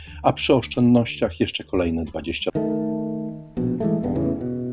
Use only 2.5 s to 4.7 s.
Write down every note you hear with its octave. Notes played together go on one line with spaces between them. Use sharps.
D#3 A3
A#1 B2
E3 G#3 A3
D#1 E2 G2 B3
E2 A2 C#3 E3
B2